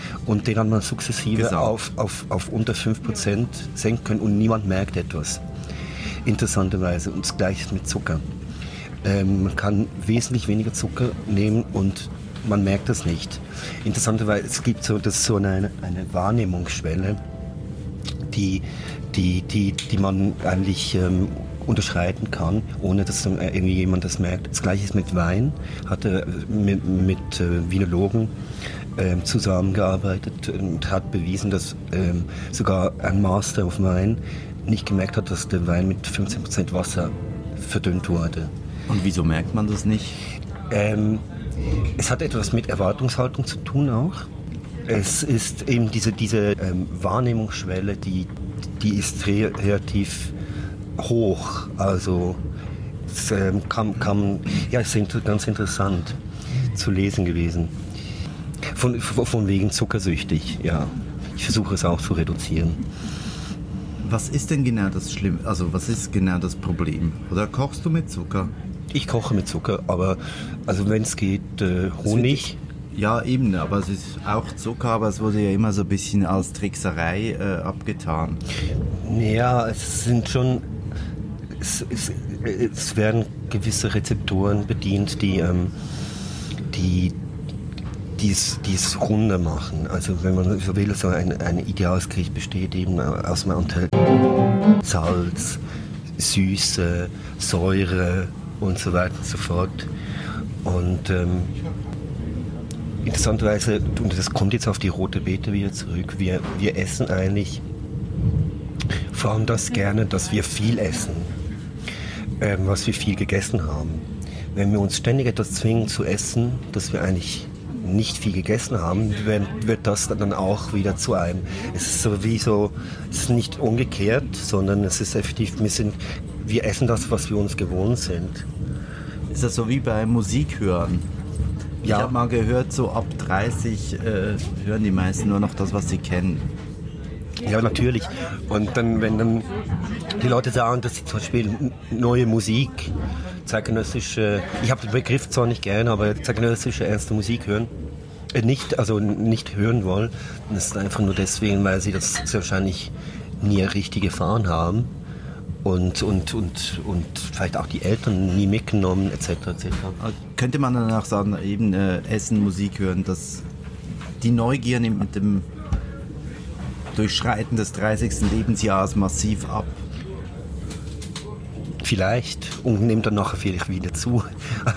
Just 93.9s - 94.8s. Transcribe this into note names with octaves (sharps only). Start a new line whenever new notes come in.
C#3 E3 F3 G3 A#3
G#2 B2 C4 G4 A#4 E5
D2 F#3 C4
A#2 G3
E3 G#3 A3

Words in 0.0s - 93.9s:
Und den hat man sukzessive auf, auf, auf unter 5 Prozent senken können und niemand merkt etwas. Interessanterweise. Und das gleiche mit Zucker. Ähm, man kann wesentlich weniger Zucker nehmen und man merkt das nicht. Interessanterweise, es gibt so, das so eine, eine Wahrnehmungsschwelle, die, die, die, die man eigentlich ähm, unterschreiten kann, ohne dass irgendwie jemand das merkt. Das gleiche ist mit Wein. Hatte mit, mit äh, Vinologen äh, zusammengearbeitet und hat bewiesen, dass äh, sogar ein Master of Wein nicht gemerkt hat, dass der Wein mit 15% Wasser verdünnt wurde. Und wieso merkt man das nicht? Ähm, es hat etwas mit Erwartungshaltung zu tun auch. Es ist eben diese, diese ähm, Wahrnehmungsschwelle, die, die ist relativ hoch. Also es ähm, kam, kam, ja, es ist ganz interessant zu lesen gewesen. Von, von wegen zuckersüchtig, ja. Ich versuche es auch zu reduzieren. Was ist denn genau das Schlimme? Also was ist genau das Problem? Oder kochst du mit Zucker? Ich koche mit Zucker, aber also wenn es geht, äh, Honig. Ja, eben, aber es ist auch Zucker, aber es wurde ja immer so ein bisschen als Trickserei äh, abgetan. Ja, es sind schon es, es, es werden gewisse Rezeptoren bedient, die, ähm, die dies, dies runter machen. Also wenn man so will, so ein, ein ideales Gericht besteht eben aus einem Anteil